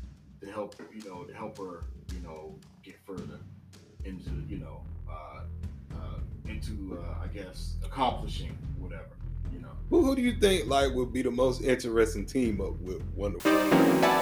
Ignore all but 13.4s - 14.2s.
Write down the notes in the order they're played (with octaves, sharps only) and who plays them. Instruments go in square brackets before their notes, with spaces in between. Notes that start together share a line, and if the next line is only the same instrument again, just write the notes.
[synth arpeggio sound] G3 D#4 C5 D5
E3 F#3 G#3 A#3 C4 C#4
B4 D5 E5 F#5 G#5 A5